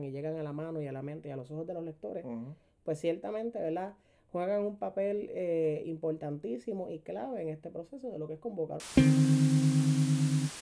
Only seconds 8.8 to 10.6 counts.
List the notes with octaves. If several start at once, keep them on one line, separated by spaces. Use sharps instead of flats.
D3 D#3 C4